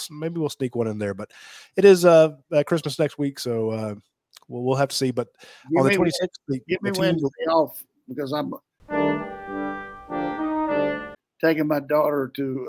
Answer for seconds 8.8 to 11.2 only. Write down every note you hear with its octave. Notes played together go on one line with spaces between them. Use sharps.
G2 D#3 A3 D4
G4
G2 D3 G3
D2 D3 F3 A#3 D4 G4
D#4
D2 D3 G3 D4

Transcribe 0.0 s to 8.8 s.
maybe we'll sneak one in there. But it is uh, uh Christmas next week, so uh, we'll we'll have to see. But give on the 26th, the, give me Wednesday off because I'm